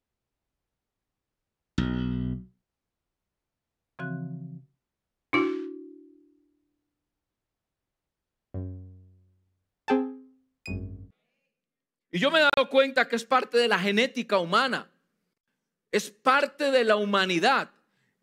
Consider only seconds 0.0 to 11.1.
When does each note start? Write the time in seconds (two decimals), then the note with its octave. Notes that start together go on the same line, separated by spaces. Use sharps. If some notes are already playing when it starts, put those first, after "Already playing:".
1.78 B1
3.99 C#3 E3 F3 C4 F#4 F#6
5.33 D4 E4 F#4
8.54 F#2
9.88 C4 G#4 G5 A5
10.66 G#1 F#2 D#7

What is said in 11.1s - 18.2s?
Y yo me he dado cuenta que es parte de la genética humana. Es parte de la humanidad